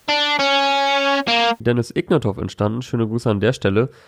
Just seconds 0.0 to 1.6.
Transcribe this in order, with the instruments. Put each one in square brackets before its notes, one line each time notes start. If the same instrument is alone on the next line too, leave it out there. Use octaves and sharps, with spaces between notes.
[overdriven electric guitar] D4
C#4
A#3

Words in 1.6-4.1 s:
Dennis Ignatov entstanden. Schöne Grüße an der Stelle.